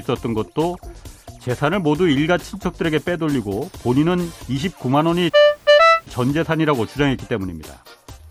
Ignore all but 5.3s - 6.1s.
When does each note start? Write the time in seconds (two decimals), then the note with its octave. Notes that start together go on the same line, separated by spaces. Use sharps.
5.35 D5
5.68 D5
5.79 E5